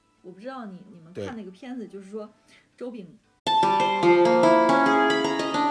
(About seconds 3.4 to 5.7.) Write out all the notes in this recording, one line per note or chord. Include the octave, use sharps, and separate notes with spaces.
A5
G3
C5
F3
A#3
E4
C#4
G#4
B5
A#5
D#5
D4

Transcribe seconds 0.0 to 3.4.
我不知道你你们看那个片子，就是说周炳